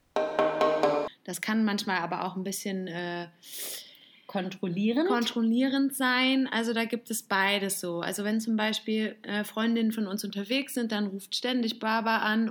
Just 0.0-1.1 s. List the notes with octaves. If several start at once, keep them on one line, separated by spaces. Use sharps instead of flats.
D#3
D#3
D#3
D3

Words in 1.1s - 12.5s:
Das kann manchmal aber auch ein bisschen äh, Kontrollierend. kontrollierend sein. Also da gibt es beides so. Also wenn zum Beispiel äh, Freundinnen von uns unterwegs sind, dann ruft ständig Baba an